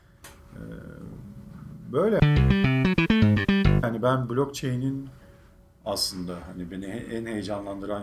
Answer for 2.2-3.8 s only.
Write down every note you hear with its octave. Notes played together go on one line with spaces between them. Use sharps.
D3
C2
G3
C3
F#3
E3
A3
G#2
G2
G3
G1